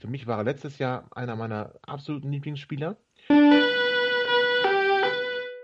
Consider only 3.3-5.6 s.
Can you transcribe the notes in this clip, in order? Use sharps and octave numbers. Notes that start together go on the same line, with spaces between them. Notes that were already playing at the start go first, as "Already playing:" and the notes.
Already playing: D4
B4
B4
G4
B4